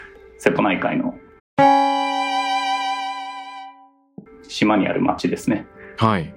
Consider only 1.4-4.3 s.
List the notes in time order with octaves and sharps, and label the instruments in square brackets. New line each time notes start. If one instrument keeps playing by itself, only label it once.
[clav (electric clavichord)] C#4 [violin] G5 B5